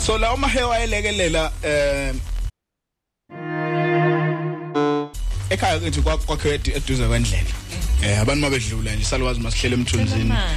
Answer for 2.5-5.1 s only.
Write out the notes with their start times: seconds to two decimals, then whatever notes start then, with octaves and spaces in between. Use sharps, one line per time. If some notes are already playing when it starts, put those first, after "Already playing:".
3.32 D#3 F4
4.74 D3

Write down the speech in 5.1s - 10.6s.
ekhaya ngithi kwakhe eduze kwendlela. Eh abantu mabedlula nje salwazi masihlele emthunzini